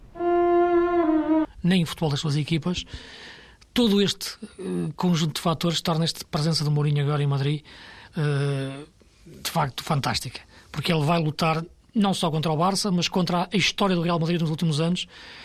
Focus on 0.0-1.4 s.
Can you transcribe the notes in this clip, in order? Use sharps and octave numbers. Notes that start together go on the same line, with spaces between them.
F4
D#4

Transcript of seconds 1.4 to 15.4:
nem o futebol das suas equipas. Todo este uh, conjunto de fatores torna esta presença de Mourinho agora em Madrid uh, de facto fantástica, porque ele vai lutar não só contra o Barça, mas contra a história do Real Madrid nos últimos anos,